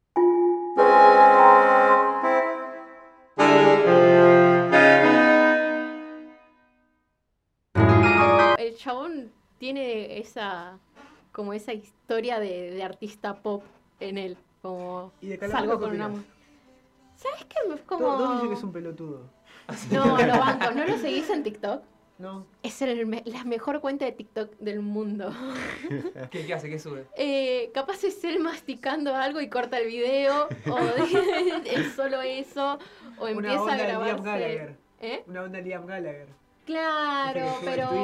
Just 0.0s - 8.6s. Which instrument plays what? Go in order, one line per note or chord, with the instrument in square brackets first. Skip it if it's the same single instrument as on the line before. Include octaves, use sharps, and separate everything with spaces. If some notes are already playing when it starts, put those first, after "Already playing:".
[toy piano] F4 G#5
[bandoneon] G#3 C4 C#4 [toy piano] G#4 B4 D5 [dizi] G#5
[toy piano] G5 A#5 [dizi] C6
[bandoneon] C4 E4
[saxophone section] D3 G3 G#3 E4 G#4
C3 F3
C#3 D#4 F4
B3 D#4
[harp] F#2 A2 G#3
F4 G#4
A#5 D6 F6 D#7
D5 G#5 C#6 D#6
C6 D#6 G6 B6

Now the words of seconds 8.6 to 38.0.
El chabón tiene esa... Como esa historia de, de artista pop en él. Como... ¿Y de salgo con una... ¿Sabes qué? Es como... Todos dicen que es un pelotudo. No, lo banco. ¿No lo seguís en TikTok? No. Es el la mejor cuenta de TikTok del mundo. ¿Qué, qué hace? ¿Qué sube? Eh, capaz es él masticando algo y corta el video, o es solo eso, o Una empieza a Liam grabarse. Gallagher. ¿Eh? Una onda de Liam Gallagher. Claro, pero